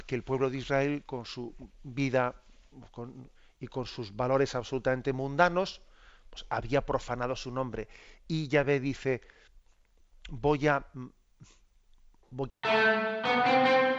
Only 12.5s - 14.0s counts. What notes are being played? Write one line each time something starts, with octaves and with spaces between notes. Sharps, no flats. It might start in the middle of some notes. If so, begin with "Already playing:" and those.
A3
B3
C4
C4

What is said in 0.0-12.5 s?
que el pueblo de Israel, con su vida y con sus valores absolutamente mundanos, pues, había profanado su nombre. Y Yahvé dice, voy a voy